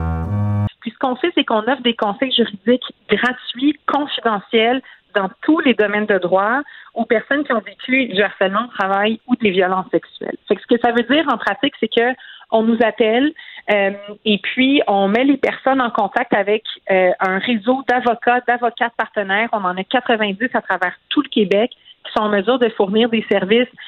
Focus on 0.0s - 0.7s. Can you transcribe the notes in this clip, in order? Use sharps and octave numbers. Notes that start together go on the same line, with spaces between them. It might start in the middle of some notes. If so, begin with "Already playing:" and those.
Already playing: E2
G#2